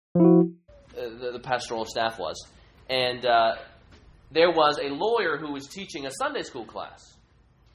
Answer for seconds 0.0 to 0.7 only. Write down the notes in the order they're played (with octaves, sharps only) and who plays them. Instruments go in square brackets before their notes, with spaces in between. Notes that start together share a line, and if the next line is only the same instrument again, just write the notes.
[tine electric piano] F3
E4
F#4